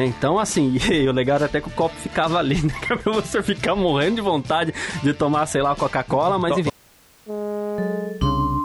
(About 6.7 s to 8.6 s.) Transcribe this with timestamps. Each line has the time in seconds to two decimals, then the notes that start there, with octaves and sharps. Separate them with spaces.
7.29 G#3
7.78 F#3 A4
8.21 C2 C#3 D4 C6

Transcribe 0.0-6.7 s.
Então, assim, o legal era até que o copo ficava ali, né? Pra você ficar morrendo de vontade de tomar, sei lá, Coca-Cola, mas enfim.